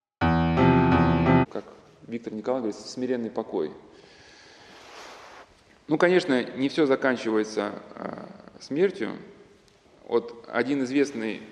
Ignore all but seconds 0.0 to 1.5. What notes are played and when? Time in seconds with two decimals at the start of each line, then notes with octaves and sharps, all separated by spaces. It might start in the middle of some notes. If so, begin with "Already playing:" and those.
0.21 E2
0.57 C3 F3
0.92 E2
1.26 C3 F3